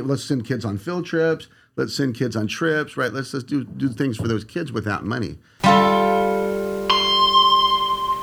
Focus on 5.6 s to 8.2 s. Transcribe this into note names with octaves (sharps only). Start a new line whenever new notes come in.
G3 F4 A4
C6